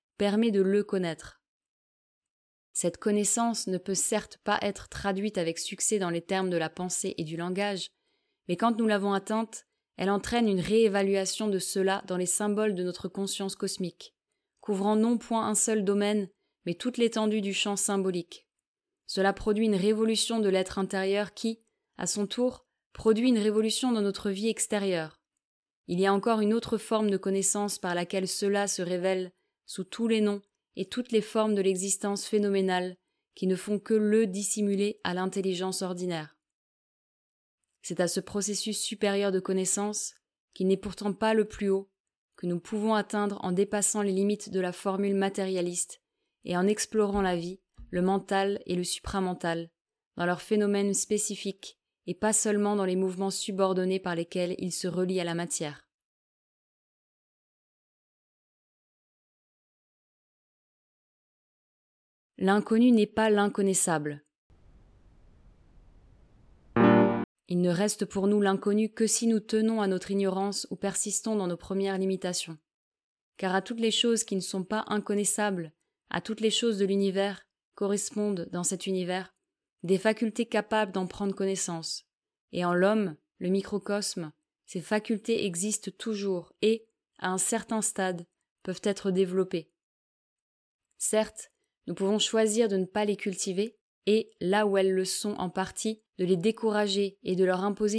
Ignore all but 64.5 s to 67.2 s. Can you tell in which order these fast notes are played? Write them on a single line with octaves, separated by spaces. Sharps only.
A#2 G3 D4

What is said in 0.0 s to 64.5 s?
permet de le connaître. Cette connaissance ne peut certes pas être traduite avec succès dans les termes de la pensée et du langage, mais quand nous l'avons atteinte, elle entraîne une réévaluation de cela dans les symboles de notre conscience cosmique, couvrant non point un seul domaine, mais toute l'étendue du champ symbolique. Cela produit une révolution de l'être intérieur qui, à son tour, produit une révolution dans notre vie extérieure. Il y a encore une autre forme de connaissance par laquelle cela se révèle sous tous les noms et toutes les formes de l'existence phénoménale qui ne font que le dissimuler à l'intelligence ordinaire. C'est à ce processus supérieur de connaissance, qui n'est pourtant pas le plus haut, que nous pouvons atteindre en dépassant les limites de la formule matérialiste et en explorant la vie, le mental et le supramental, dans leurs phénomènes spécifiques et pas seulement dans les mouvements subordonnés par lesquels ils se relient à la matière. L'inconnu n'est pas l'inconnaissable.